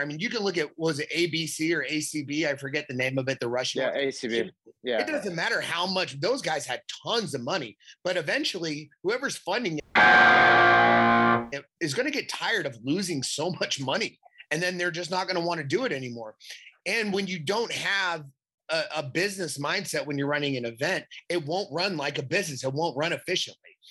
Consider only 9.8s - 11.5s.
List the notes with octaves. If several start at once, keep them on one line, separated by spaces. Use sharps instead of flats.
A#2 A#3 C5 F#5 G#5 A#5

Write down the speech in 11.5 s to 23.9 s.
it is going to get tired of losing so much money, and then they're just not going to want to do it anymore. And when you don't have a, a, business mindset when you're running an event, it won't run like a business. It won't run efficiently.